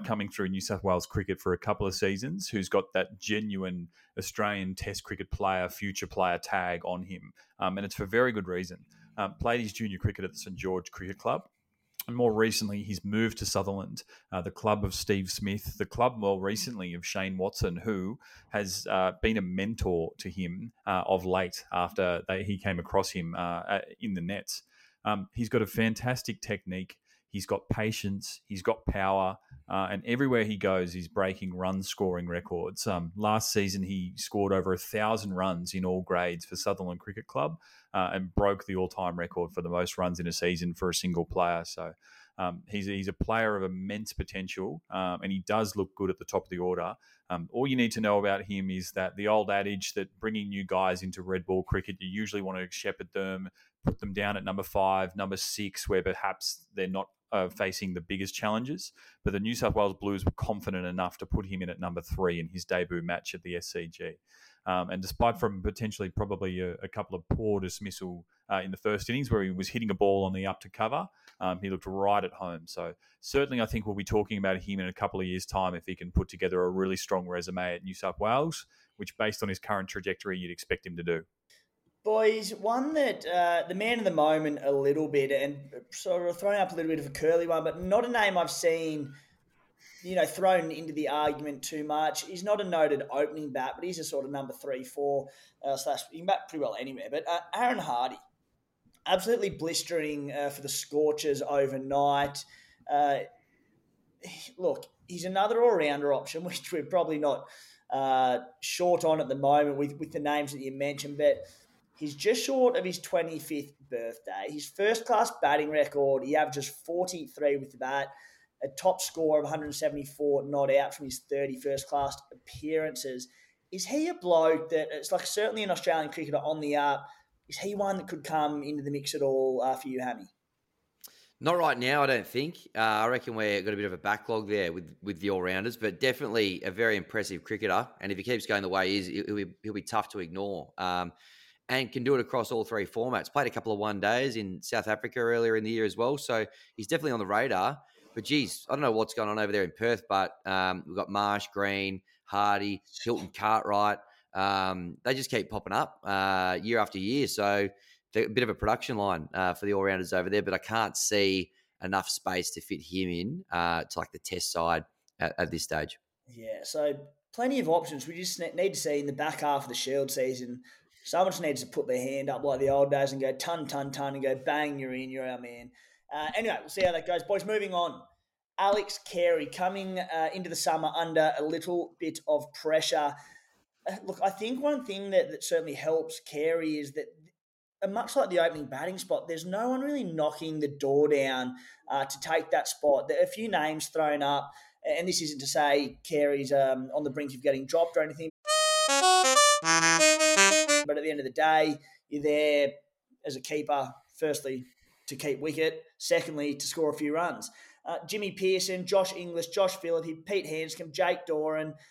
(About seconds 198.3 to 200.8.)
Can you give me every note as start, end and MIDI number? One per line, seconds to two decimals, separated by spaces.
198.48 198.86 75
198.89 198.98 61
199.01 199.19 66
199.24 199.31 60
199.36 199.54 74
199.65 199.79 52
199.81 199.96 52
199.99 200.13 63
200.19 200.36 63
200.37 200.50 55
200.51 200.61 63
200.68 200.79 62